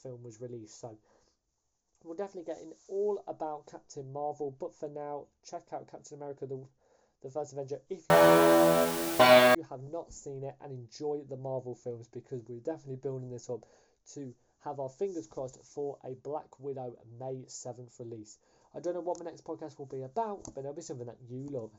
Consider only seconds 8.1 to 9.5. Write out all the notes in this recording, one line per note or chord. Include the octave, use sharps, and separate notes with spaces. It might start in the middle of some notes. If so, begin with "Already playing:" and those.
Already playing: E2 E3
B2 B3